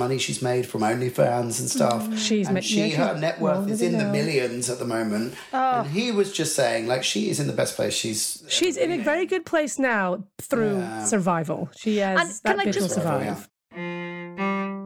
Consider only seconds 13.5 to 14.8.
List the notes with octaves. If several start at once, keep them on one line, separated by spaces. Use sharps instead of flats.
F3
G3